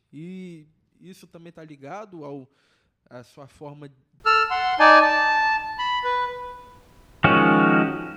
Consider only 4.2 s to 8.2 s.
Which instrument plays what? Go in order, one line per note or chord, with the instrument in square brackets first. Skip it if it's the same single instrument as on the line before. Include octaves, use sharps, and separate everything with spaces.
[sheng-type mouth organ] A4 E6 F6
F#5 C6
D#4 D5 G#5 A5
A5
B5
B4
[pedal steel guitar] D#3 F3 G#3 C#4 F#4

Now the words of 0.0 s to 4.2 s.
E isso também está ligado ao a sua forma